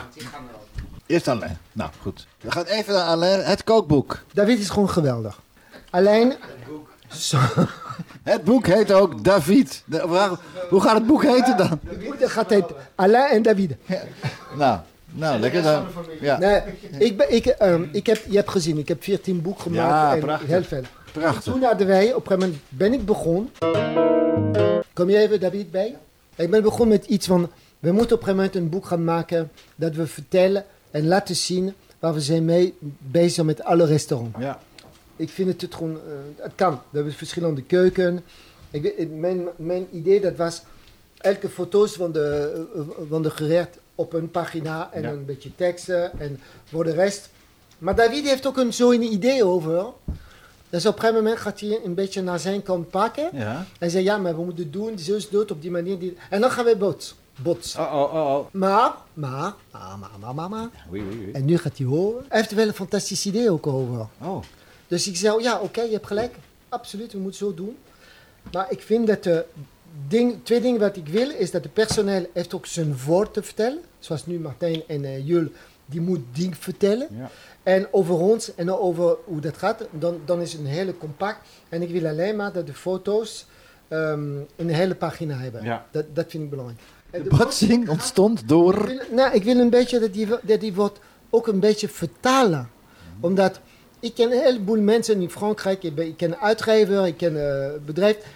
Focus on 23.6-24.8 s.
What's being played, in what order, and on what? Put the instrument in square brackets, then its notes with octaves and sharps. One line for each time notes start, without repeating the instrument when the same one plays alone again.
[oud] E3
D#3 A#3
[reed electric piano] E4 B4 E5
G#2
[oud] F3 G#3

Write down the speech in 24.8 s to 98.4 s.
Kom je even, David, bij? Ik ben begonnen met iets van, we moeten op een gegeven moment een boek gaan maken dat we vertellen en laten zien waar we zijn mee bezig met alle restaurants. Ja. Ik vind het, het gewoon, eh, het kan. We hebben verschillende keuken. Ik, mijn, mijn idee dat was elke foto's van de, eh, van de gerecht op een pagina en Ja. een beetje teksten en voor de rest. Maar David heeft ook een, zo'n idee over. Dus op een gegeven moment gaat hij een beetje naar zijn kant pakken. Ja. En zei ja, maar we moeten doen, is het op die manier. Die... En dan gaan we bots. bots. Oh, oh, oh, oh. Maar, maar, maar, maar, maar, maar. Oei, oei, oei. En nu gaat hij horen. Hij heeft wel een fantastisch idee ook over. Oh. Dus ik zei, ja, oké, je hebt gelijk. Absoluut, we moeten zo doen. Maar ik vind dat de ding, twee dingen wat ik wil, is dat de personeel heeft ook zijn woord te vertellen. Zoals nu Martijn en eh Jul, die moet ding vertellen. Ja. En over ons en over hoe dat gaat, dan, dan is het een hele compact. En ik wil alleen maar dat de foto's ehm, een hele pagina hebben. Ja. Dat, dat vind ik belangrijk. De de- botsing ontstond ik door... wil, nou, ik wil een beetje dat die, dat die wordt ook een beetje vertalen. Omdat ik ken een heleboel mensen in Frankrijk. Ik, ben, ik ken uitgever, ik ken een bedrijf.